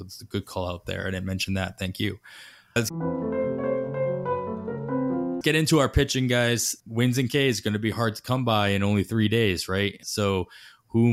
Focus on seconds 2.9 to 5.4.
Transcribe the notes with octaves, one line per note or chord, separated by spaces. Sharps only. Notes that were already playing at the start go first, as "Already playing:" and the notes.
Already playing: E3
F2 B4
A3
C5
C3
C#5
A3 C5
C#3
C5
F#3
F#2 B4
A3 A4
C#3 A#4
C4 B4
F3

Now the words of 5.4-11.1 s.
get into our pitching, guys. Wins and K is going to be hard to come by in only three days, right? So who